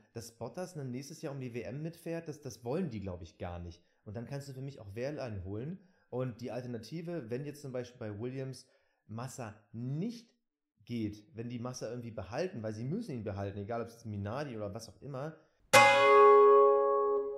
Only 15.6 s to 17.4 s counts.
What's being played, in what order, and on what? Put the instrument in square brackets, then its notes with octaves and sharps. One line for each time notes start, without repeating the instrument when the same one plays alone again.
[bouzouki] C#4 G#4 B4 C#5